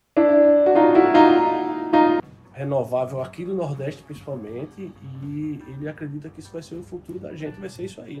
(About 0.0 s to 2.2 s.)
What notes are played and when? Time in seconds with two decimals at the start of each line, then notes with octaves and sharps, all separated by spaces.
0.17 D4 E4
0.66 F#4
0.75 D#4 F4
0.95 E4 F#4
1.14 D#4 F4
1.93 D#4 F4